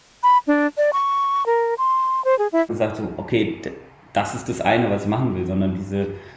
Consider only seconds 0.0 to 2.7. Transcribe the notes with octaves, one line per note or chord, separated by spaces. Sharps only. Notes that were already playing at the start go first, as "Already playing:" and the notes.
B5
D4
D5
C#6
A#4
C6
C5
G#4
E4